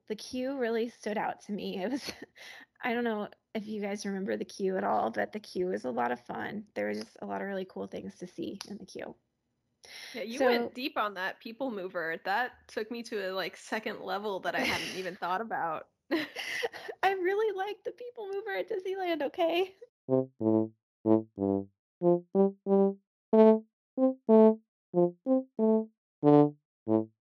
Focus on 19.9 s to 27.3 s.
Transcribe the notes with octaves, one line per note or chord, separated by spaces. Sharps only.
C3
A2
A2
G2
F3
G3
G3
A3
C4
A3
F3
C4
A3
D3
A2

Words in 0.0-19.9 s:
The queue really stood out to me. It was, I don't know if you guys remember the queue at all, but the queue was a lot of fun. There was just a lot of really cool things to see in the queue. Yeah, you so, went deep on that people mover. That took me to a like second level that I hadn't even thought about. I really like the people mover at Disneyland, okay?